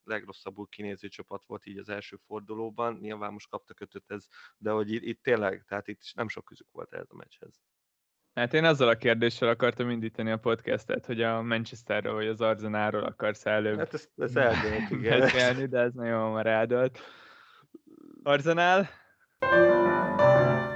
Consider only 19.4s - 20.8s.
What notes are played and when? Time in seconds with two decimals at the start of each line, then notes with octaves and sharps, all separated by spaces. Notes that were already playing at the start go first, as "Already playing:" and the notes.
19.42 C5
19.52 F3 D5
19.69 G1
19.86 G1
20.02 G1
20.19 C3 D5
20.35 D2